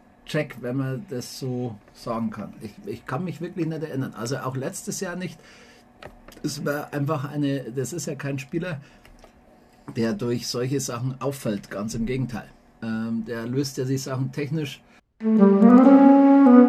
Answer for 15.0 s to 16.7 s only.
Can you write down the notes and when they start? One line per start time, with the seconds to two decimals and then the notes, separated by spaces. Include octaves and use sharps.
15.23 A3
15.38 G3
15.62 A#3
15.70 B3
15.77 C4
15.85 C#4
16.46 B3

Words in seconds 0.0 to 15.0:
Check, wenn man das so sagen kann. Ich, ich kann mich wirklich nicht erinnern. Also auch letztes Jahr nicht. Es war einfach eine, das ist ja kein Spieler, der durch solche Sachen auffällt. Ganz im Gegenteil. Ähm, der löst ja die Sachen technisch,